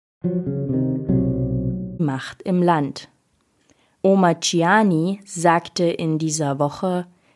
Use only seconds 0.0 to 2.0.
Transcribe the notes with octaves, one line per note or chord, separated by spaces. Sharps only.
F3 F#3
C#3
C3 D#3
B1 A2 C3 F#3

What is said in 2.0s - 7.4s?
Macht im Land. Omachiani sagte in dieser Woche,